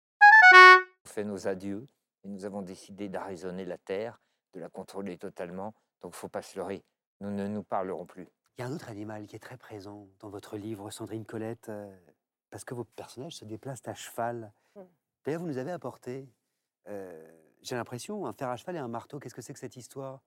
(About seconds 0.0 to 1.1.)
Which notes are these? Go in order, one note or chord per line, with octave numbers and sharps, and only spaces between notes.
G#5
A5
F#5
F#4